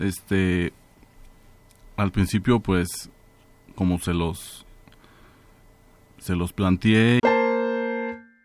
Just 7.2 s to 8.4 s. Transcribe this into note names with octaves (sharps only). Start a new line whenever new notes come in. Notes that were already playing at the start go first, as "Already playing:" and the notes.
A#3 C5 A5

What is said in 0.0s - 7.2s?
este, al principio, pues, como se los, se los planteé